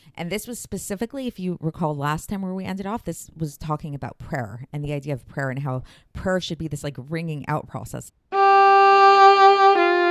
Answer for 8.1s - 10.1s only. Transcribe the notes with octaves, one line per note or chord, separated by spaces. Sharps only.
G4
F4